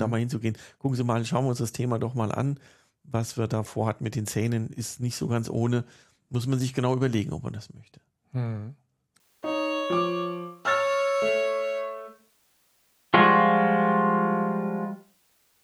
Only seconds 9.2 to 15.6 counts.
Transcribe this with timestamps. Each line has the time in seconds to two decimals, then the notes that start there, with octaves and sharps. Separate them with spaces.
9.44 D#4 C#5
9.90 F3 D6
10.65 C#5 E6 F6 A6
11.22 A3
13.14 F3 G3 G#3 F4 F#4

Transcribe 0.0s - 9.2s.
da mal hinzugehen. Gucken Sie mal, schauen wir uns das Thema doch mal an. Was wir da vorhatten mit den Zähnen, ist nicht so ganz ohne. Muss man sich genau überlegen, ob man das möchte. Mhm.